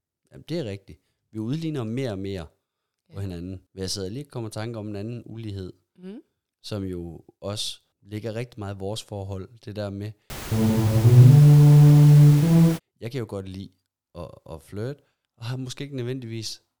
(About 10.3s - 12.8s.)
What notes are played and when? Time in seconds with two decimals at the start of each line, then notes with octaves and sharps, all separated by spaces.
10.51 A2
10.69 A2
10.87 A2
11.04 B2
11.21 D3
12.42 E3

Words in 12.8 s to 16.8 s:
jeg kan jo godt lide at, at flirte, og har måske ikke nødvendigvis